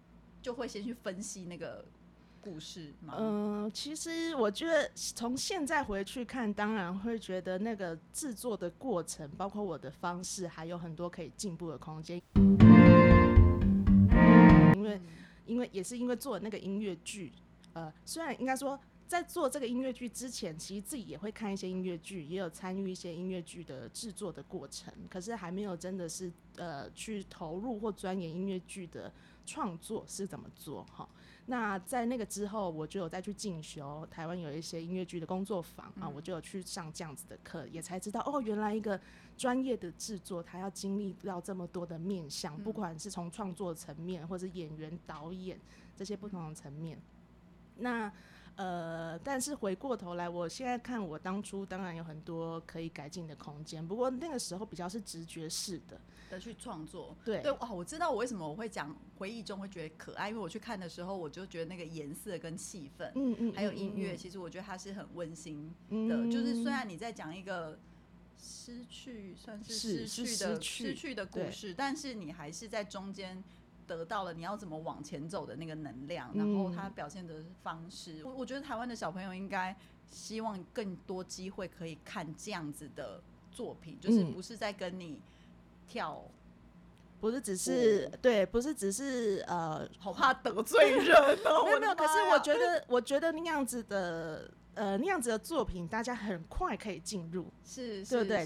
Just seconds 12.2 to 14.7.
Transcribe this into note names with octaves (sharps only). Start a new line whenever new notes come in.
G2
A2 F3 A#3 D4 F4 C5
A2
F2
F2
G2
G2
A2 D3 F3 A#3 D#4
D#3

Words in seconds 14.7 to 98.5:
因为，嗯因为也是因为做那个音乐剧，呃，虽然应该说在做这个音乐剧之前，其实自己也会看一些音乐剧，也有参与一些音乐剧的制作的过程，可是还没有真的是呃去投入或钻研音乐剧的创作是怎么做哈。那在那个之后，我就有再去进修，台湾有一些音乐剧的工作坊啊，我就有去上这样子的课，也才知道哦，原来一个专业的制作，它要经历到这么多的面向，不管是从创作层面，或者演员、导演这些不同的层面。那呃，但是回过头来，我现在看我当初当然有很多可以改进的空间，不过那个时候比较是直觉式的，的去创作。对对哇，我知道我为什么我会讲回忆中会觉得可爱，因为我去看的时候，我就觉得那个颜色跟气氛，嗯嗯，还有音乐，嗯其实我觉得它是很温馨的。嗯就是虽然你在讲一个失去，算是是失去的失去的故事，但是你还是在中间。得到了你要怎么往前走的那个能量，然后嗯他表现的方式，我我觉得台湾的小朋友应该希望更多机会可以看这样子的作品，就是嗯不是在跟你跳，不是只是对，不是只是呃，好怕得罪人哦。没有没有，可是我觉得我觉得那样子的呃那样子的作品，大家很快可以进入，是，对不对？